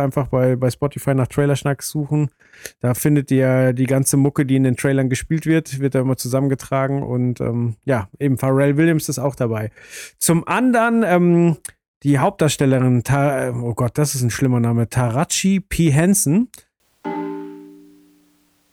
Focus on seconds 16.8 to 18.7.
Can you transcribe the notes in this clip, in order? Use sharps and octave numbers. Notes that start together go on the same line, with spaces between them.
F3 A#3 D4 G4 A5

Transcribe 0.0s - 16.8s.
Einfach bei, bei Spotify nach Trailerschnack suchen. Da findet ihr die ganze Mucke, die in den Trailern gespielt wird, wird da immer zusammengetragen und ähm, ja, eben Pharrell Williams ist auch dabei. Zum anderen, ähm, die Hauptdarstellerin, Ta oh Gott, das ist ein schlimmer Name, Tarachi P. Henson